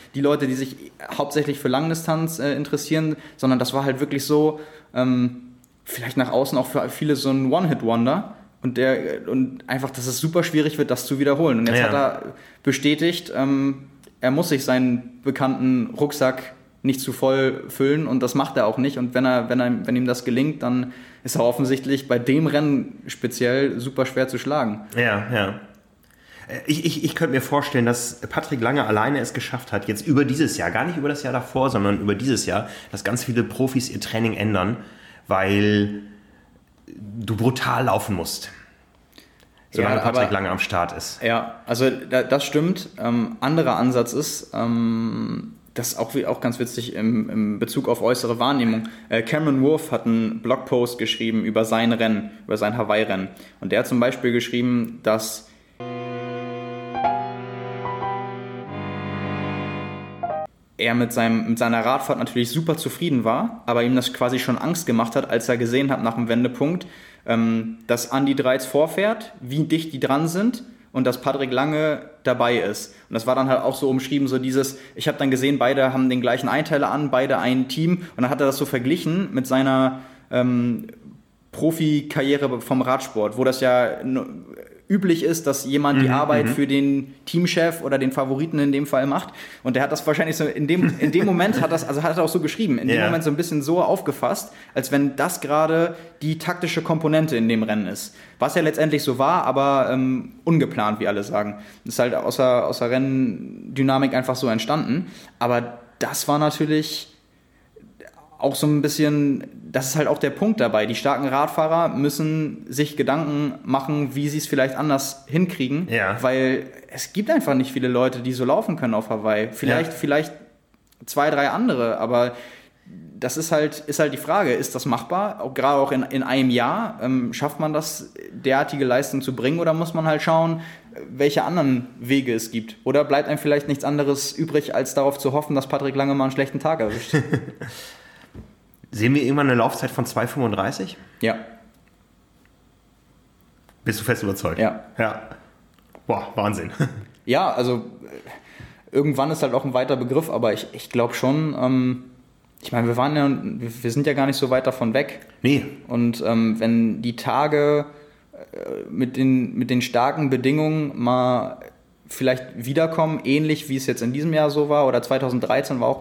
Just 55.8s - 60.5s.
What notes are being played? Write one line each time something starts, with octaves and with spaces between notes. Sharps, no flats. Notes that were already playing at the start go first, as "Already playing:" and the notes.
Already playing: B2 B3 F4
G5
B2 G3 B3 F5 G#5
B5
G5 B5
G2 D3 G#3 B3 F4
F5
D#5 G5